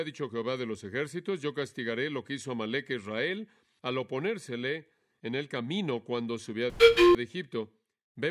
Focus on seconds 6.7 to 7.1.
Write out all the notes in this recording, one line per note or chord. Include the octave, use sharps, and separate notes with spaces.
A#4
F4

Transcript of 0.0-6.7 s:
ha dicho Jehová de los ejércitos, yo castigaré lo que hizo Amalek a Israel al oponérsele en el camino cuando subía